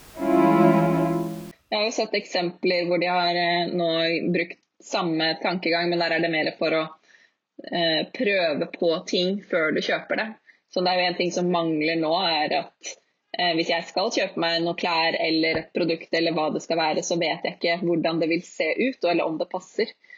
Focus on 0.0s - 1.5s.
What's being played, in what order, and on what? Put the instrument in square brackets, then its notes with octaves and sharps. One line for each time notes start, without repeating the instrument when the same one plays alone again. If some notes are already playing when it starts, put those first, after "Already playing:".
[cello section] E3 G3 G#3 C#4 E4 F4